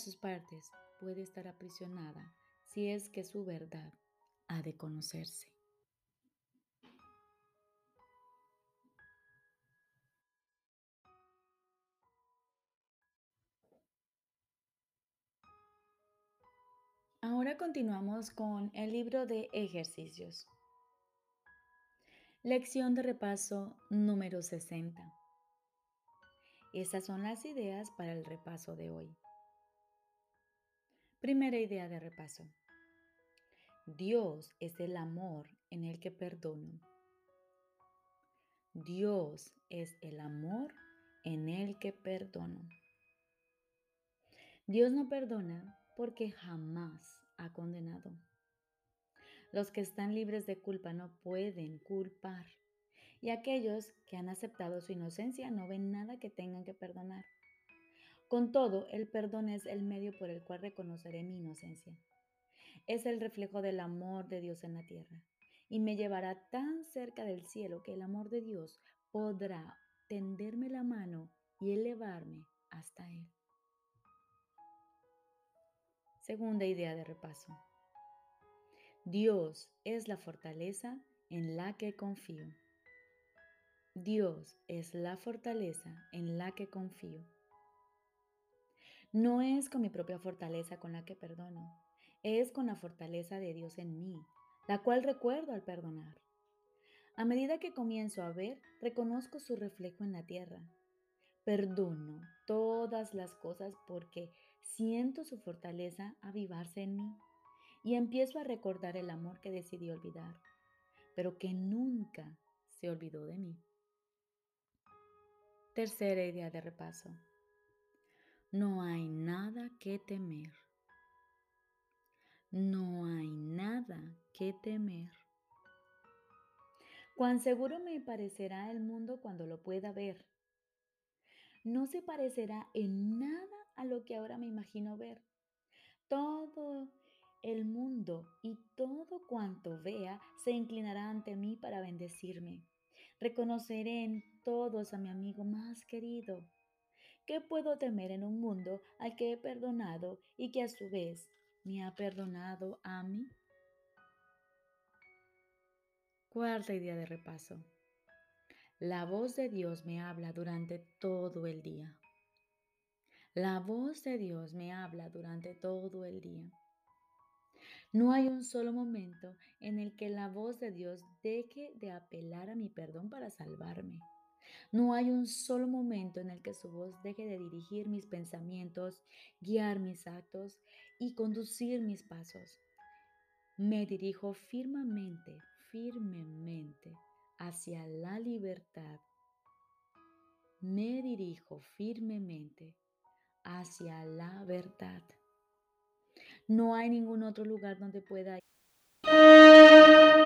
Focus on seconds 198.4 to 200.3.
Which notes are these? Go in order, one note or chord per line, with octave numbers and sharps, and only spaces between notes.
D#4 D#5